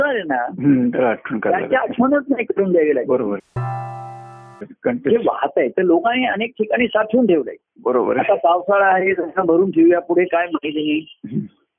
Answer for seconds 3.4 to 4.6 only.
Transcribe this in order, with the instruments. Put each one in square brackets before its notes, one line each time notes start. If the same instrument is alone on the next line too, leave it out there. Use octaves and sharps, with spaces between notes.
[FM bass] B2 [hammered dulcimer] G3 F4 E5